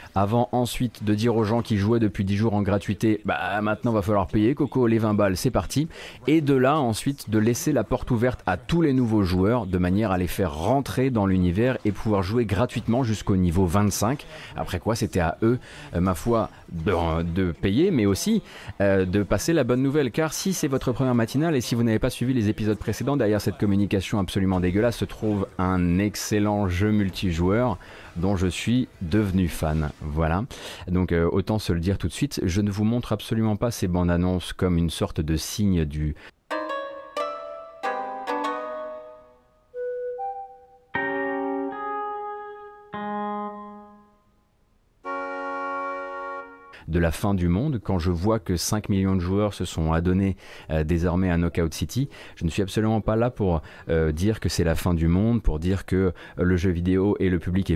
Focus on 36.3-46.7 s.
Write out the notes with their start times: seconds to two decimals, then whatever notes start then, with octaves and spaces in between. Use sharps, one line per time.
36.51 D#4 E4 C5 D5
36.69 C#5
37.17 D5 E5
37.83 G#3 B3 C4 G4
38.27 F#3 B3 D4
38.44 B3 D#5 C#6
39.74 B4
40.18 G5
40.95 C#4 G4 G5 A#5
41.72 G#4
42.94 G#3
45.05 C#4 F#4 A#4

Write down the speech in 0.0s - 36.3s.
avant ensuite de dire aux gens qui jouaient depuis 10 jours en gratuité, bah maintenant va falloir payer, Coco, les 20 balles, c'est parti, et de là ensuite de laisser la porte ouverte à tous les nouveaux joueurs, de manière à les faire rentrer dans l'univers et pouvoir jouer gratuitement jusqu'au niveau 25, après quoi c'était à eux, euh, ma foi, de, payer, mais aussi euh, de passer la bonne nouvelle, car si c'est votre première matinale et si vous n'avez pas suivi les épisodes précédents, derrière cette communication absolument dégueulasse se trouve un excellent jeu multijoueur dont je suis devenu fan. Voilà. Donc euh, autant se le dire tout de suite, je ne vous montre absolument pas ces bandes annonces comme une sorte de signe du,